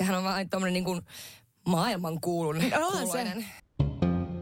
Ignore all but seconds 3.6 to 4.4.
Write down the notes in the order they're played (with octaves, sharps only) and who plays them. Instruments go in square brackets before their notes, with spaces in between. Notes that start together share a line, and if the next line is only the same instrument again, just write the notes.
[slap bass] C#2 C#3
F2 F3